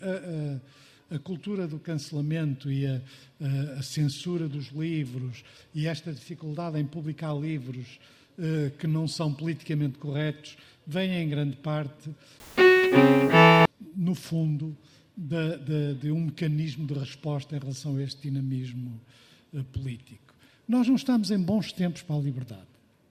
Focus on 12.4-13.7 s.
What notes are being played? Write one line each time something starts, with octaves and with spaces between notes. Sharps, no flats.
F#4
C#3 C4
E3 A4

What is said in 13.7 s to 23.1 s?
no fundo, de, de, de, um mecanismo de resposta em relação a este dinamismo uh, político. Nós não estamos em bons tempos para a liberdade,